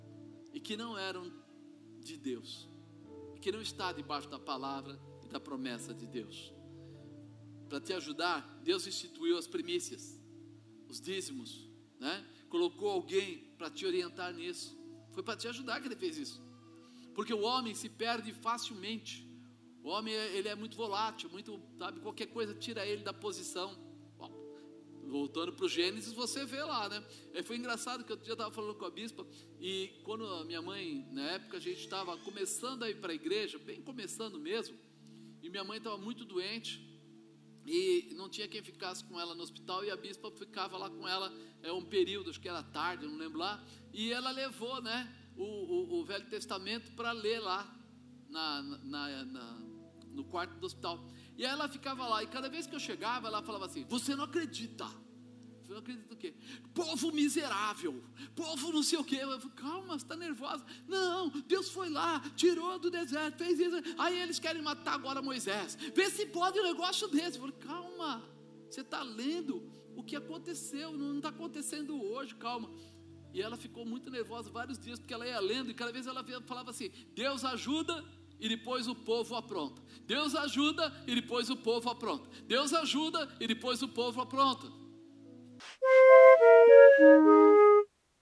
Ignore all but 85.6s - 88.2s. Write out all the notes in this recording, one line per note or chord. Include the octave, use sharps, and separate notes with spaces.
C5
E5
A#4
C#5
D#4
G#4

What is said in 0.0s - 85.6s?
e que não eram de Deus que não está debaixo da palavra e da promessa de Deus. Para te ajudar, Deus instituiu as primícias, os dízimos, né? Colocou alguém para te orientar nisso. Foi para te ajudar que ele fez isso. Porque o homem se perde facilmente. O homem ele é muito volátil, muito, sabe, qualquer coisa tira ele da posição voltando para o Gênesis, você vê lá, né? É, foi engraçado que eu já estava falando com a bispa, e quando a minha mãe, na época, a gente estava começando a ir para a igreja, bem começando mesmo, e minha mãe estava muito doente, e não tinha quem ficasse com ela no hospital, e a bispa ficava lá com ela é, um período, acho que era tarde, não lembro lá, e ela levou, né, o, o, o Velho Testamento para ler lá, na, na, na, no quarto do hospital. E ela ficava lá, e cada vez que eu chegava, ela falava assim: Você não acredita. Eu não acredito o quê? Povo miserável, povo não sei o quê. Eu falei, calma, você está nervosa. Não, Deus foi lá, tirou do deserto, fez isso. Aí eles querem matar agora Moisés. Vê se pode um negócio desse. Eu falei, calma, você está lendo o que aconteceu, não está acontecendo hoje, calma. E ela ficou muito nervosa vários dias, porque ela ia lendo, e cada vez ela falava assim: Deus ajuda, e depois o povo apronta. Deus ajuda e depois o povo apronta. Deus ajuda e depois o povo apronta.